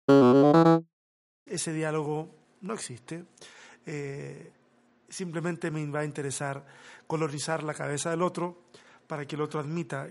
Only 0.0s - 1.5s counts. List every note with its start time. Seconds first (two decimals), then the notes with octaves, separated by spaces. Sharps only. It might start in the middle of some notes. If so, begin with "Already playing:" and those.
0.09 C#3
0.22 B2
0.33 C#3
0.43 D3
0.53 E3
0.64 E3